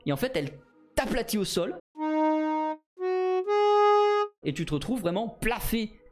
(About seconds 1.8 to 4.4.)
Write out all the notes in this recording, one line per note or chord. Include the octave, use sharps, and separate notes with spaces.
D#4
F#4
G#4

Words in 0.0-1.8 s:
Et en fait, elle t'aplatit au sol.